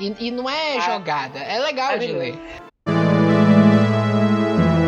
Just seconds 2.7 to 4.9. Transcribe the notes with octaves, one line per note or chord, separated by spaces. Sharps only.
A2 E3 G#3 D5
E5
A2 G#3 E5
F2 E3